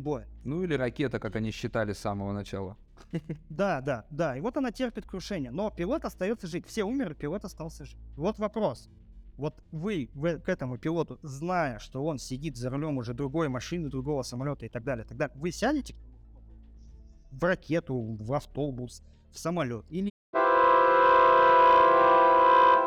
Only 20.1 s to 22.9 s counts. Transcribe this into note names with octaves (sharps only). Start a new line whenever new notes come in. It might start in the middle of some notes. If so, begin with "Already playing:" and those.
E4 F4 G4 B4 C5 E5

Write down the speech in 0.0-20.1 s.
бой. Ну, или ракета, как они считали с самого начала. Да, да, да. И вот она терпит крушение. Но пилот остается жить. Все умерли, пилот остался жить. Вот вопрос. Вот вы, вы к этому пилоту, зная, что он сидит за рулем уже другой машины, другого самолета и так далее, так далее, вы сядете в ракету, в автобус, в самолет или